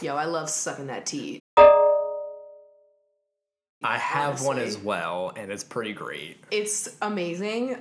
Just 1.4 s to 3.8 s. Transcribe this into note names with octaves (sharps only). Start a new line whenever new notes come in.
G#4 D5 D#5 F#5 A#5 D#6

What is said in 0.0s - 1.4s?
Yo, I love sucking that tea.